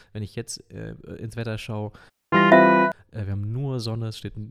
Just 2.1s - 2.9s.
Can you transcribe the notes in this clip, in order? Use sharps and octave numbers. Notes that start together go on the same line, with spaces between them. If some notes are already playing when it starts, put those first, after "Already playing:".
E3 G3 F4 A#6
C4 F4 B4 E5